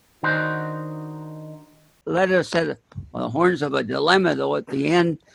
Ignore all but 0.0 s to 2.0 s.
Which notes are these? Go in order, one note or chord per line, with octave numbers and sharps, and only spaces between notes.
D#3 D4 D#4 F#4 C5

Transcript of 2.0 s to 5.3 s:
led us at the horns of a dilemma, though. At the end,